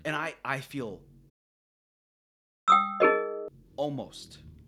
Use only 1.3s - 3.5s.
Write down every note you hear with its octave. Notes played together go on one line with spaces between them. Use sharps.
G5 D#6 E6
D#4 G#4 A#4 D#5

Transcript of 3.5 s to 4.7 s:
almost